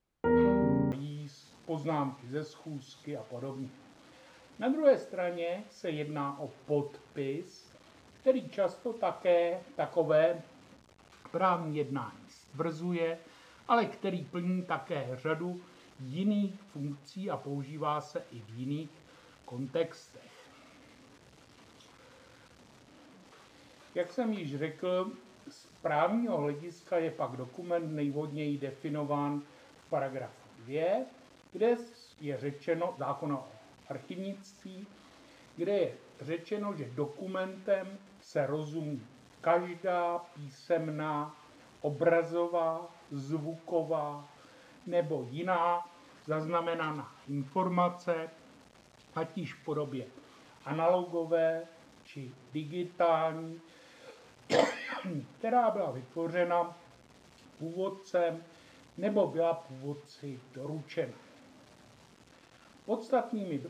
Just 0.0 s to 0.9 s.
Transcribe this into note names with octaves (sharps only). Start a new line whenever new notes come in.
E2 A#4
G3
C#3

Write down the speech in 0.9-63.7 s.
jíst, poznámky ze schůzky a podobně. Na druhé straně se jedná o podpis, který často také takové právní jednání stvrzuje, ale který plní také řadu jiných funkcí a používá se i v jiných kontextech. Jak jsem již řekl, z právního hlediska je pak dokument nejvhodněji definován v paragrafu 2, kde je řečeno zákona o archivnictví, kde je řečeno, že dokumentem se rozumí každá písemná, obrazová, zvuková nebo jiná zaznamenaná informace, ať již v podobě analogové či digitální, která byla vytvořena původcem nebo byla původci doručena. Podstatnými